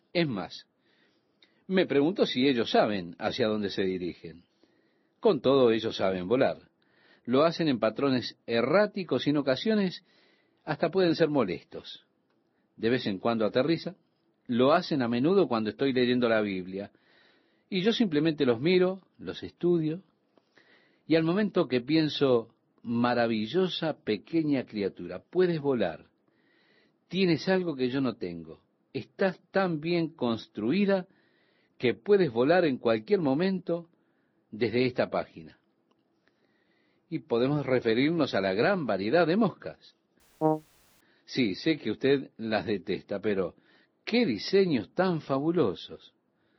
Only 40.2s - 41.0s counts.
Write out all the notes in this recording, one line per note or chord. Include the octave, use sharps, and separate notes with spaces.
D#3